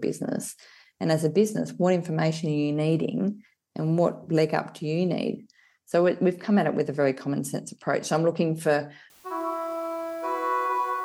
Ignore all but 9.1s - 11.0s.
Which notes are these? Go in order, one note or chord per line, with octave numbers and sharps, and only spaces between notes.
F#4
E4
F#4 B4
F#4 B4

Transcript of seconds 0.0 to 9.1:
business? And as a business, what information are you needing and what leg up do you need? So we've come at it with a very common sense approach. So I'm looking for